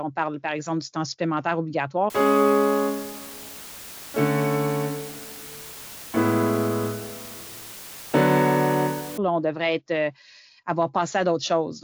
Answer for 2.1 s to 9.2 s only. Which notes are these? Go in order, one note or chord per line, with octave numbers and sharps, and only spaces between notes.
G#3 C#4 G#4
D3 A3 C#4
A2 G#3 B3 E4
D3 F#3 B3 D4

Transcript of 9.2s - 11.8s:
Là, on devrait être euh, avoir passé à d'autres choses.